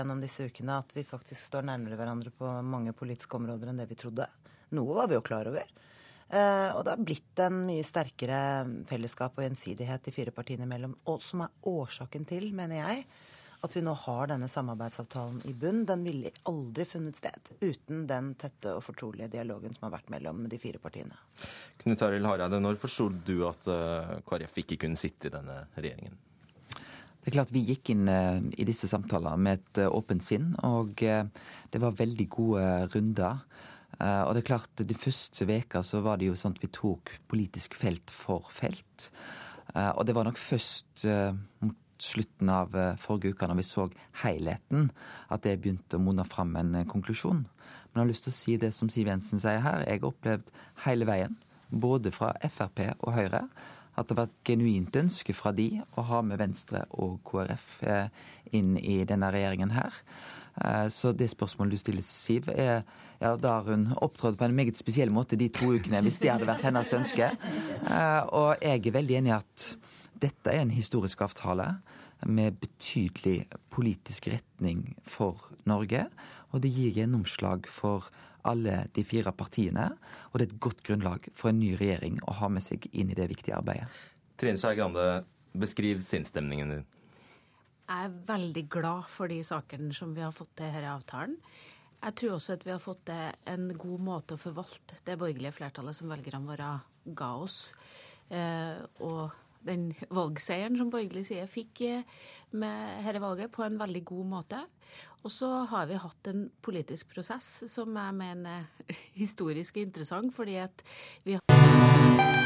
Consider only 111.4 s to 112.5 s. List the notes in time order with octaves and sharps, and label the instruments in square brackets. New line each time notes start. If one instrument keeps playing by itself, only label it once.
[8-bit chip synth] B2 D3
G5